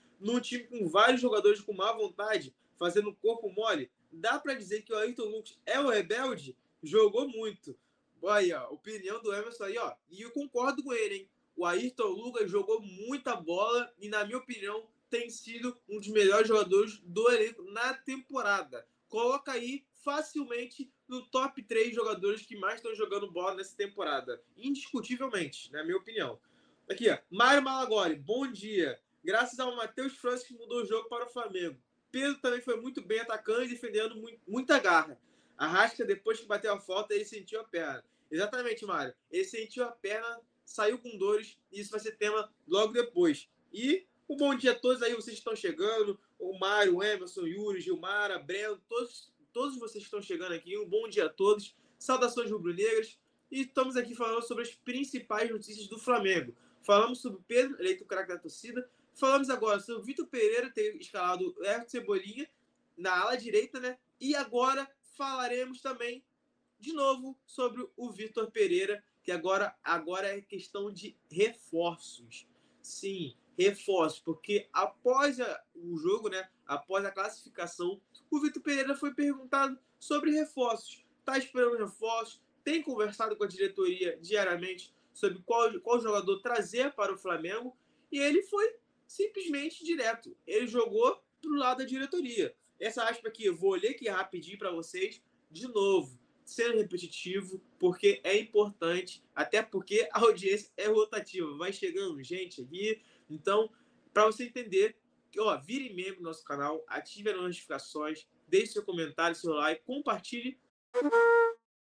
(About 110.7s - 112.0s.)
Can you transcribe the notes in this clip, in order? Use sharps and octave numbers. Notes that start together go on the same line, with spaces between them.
B4
D4
A#4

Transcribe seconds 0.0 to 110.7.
Num time com vários jogadores com má vontade, fazendo corpo mole, dá para dizer que o Ayrton Lucas é o rebelde? Jogou muito. Aí, ó, opinião do Emerson aí, ó. E eu concordo com ele, hein? O Ayrton Lucas jogou muita bola e, na minha opinião, tem sido um dos melhores jogadores do elenco na temporada. Coloca aí facilmente no top 3 jogadores que mais estão jogando bola nessa temporada. Indiscutivelmente, na minha opinião. Aqui, ó. Mário Malagoli, bom dia. Graças ao Matheus França que mudou o jogo para o Flamengo. Pedro também foi muito bem atacando e defendendo muita garra. A Rasca, depois que bateu a falta, ele sentiu a perna. Exatamente, Mário. Ele sentiu a perna saiu com dores, e isso vai ser tema logo depois. E um bom dia a todos aí, vocês estão chegando, o Mário, o Emerson, o Yuri, Gilmara, Breno, todos, todos vocês estão chegando aqui, um bom dia a todos, saudações rubro-negras, e estamos aqui falando sobre as principais notícias do Flamengo. Falamos sobre o Pedro, eleito craque da torcida, falamos agora sobre o Vitor Pereira ter escalado o Everton Cebolinha na ala direita, né? E agora falaremos também de novo sobre o Vitor Pereira, que agora, agora é questão de reforços. Sim, reforços, porque após a, o jogo, né, após a classificação, o Vitor Pereira foi perguntado sobre reforços. Está esperando reforços, tem conversado com a diretoria diariamente sobre qual, qual jogador trazer para o Flamengo, e ele foi simplesmente direto. Ele jogou para o lado da diretoria. Essa aspa aqui, eu vou ler aqui rapidinho para vocês de novo sendo repetitivo, porque é importante, até porque a audiência é rotativa, vai chegando gente aqui. Então, para você entender, ó, vire membro do nosso canal, ative as notificações, deixe seu comentário, seu like, compartilhe